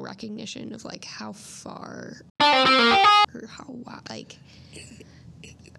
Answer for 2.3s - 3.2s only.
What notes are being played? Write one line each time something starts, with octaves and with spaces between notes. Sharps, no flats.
D4
C4
C4
A#3
G4
G#4